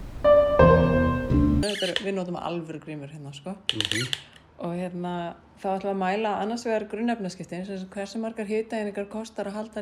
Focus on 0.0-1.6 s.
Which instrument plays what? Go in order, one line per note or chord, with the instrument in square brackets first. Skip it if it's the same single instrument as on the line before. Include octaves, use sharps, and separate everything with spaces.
[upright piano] D5
[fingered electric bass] E2 C3 E3 B3 [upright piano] C5
[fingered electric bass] D2 C3 G#3 D4